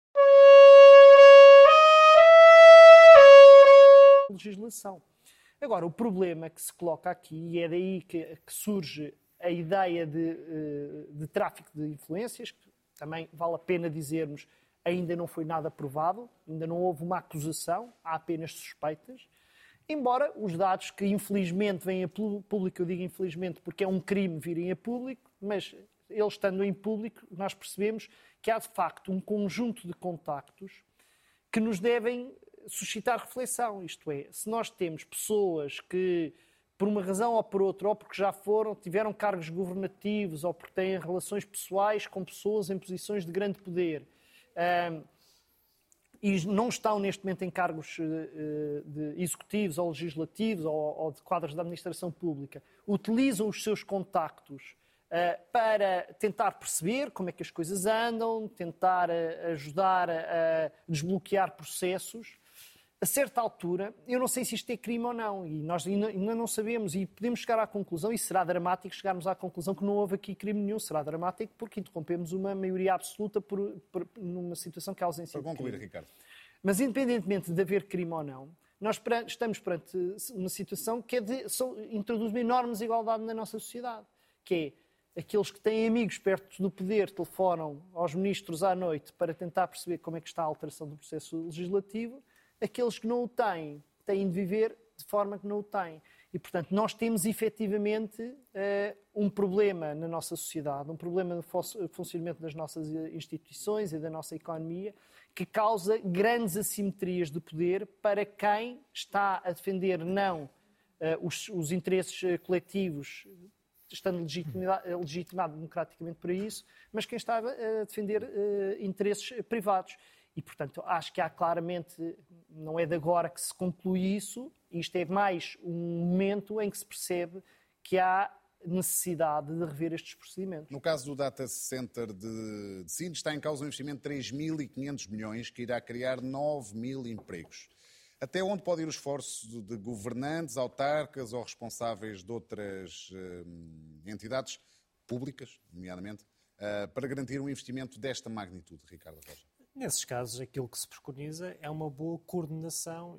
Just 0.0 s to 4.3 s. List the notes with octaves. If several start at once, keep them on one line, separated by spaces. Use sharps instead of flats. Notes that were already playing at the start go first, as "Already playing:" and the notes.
C#5
C#5
D#5
E5
C#5
C#5